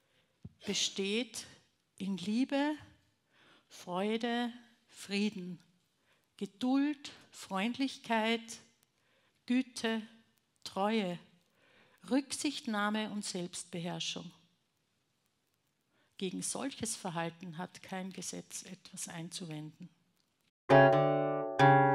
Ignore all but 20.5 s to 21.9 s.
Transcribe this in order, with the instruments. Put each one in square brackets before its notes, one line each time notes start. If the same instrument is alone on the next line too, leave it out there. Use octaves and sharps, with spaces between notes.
[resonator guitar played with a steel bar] C#3 C#4 [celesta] F#4 A4 C#5 E5 G5
[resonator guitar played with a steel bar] D3
[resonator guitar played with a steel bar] C#3 [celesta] D4 G4 C#5 G5